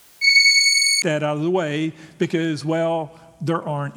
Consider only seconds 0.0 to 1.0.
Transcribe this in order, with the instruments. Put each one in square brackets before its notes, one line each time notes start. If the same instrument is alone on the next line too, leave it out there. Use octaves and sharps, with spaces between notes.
[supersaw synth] C#7